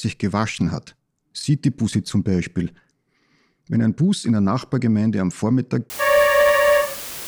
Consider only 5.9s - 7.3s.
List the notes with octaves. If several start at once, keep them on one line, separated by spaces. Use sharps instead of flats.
C#5 D5 A#5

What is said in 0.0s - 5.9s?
sich gewaschen hat. Citybussi zum Beispiel. Wenn ein Bus in der Nachbargemeinde am Vormittag